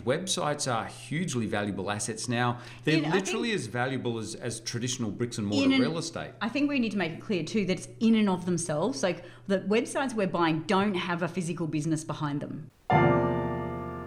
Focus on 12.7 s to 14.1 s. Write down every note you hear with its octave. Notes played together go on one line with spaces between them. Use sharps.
E2 C3 F3 A#3 D5 F5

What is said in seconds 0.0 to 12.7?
Websites are hugely valuable assets now. They're You know, I literally as valuable as, as traditional bricks and mortar an- real estate. I think we need to make it clear too that it's in and of themselves. Like the websites we're buying don't have a physical business behind them.